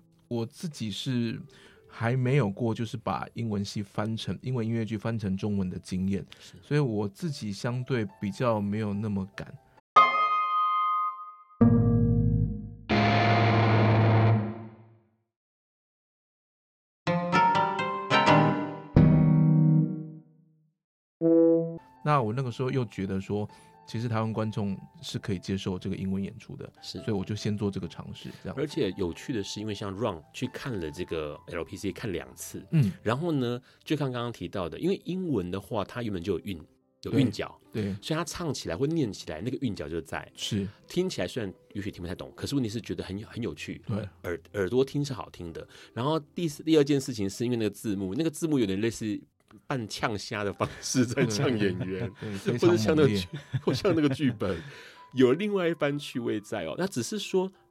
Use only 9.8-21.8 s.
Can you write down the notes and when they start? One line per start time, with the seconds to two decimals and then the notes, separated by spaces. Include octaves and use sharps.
9.96 C6 D#6
11.61 G#1 A#2 A#3
12.91 A2 G#3 F4
17.07 F3
17.32 F#3 A4 A#4
17.55 G3
17.79 C5
18.10 C#3 G#3 B3 A4 G5 A#5
18.26 A#2 D#3 G3 G#3 B3 D4
18.96 D#3 F#3 G3 B3
21.22 E3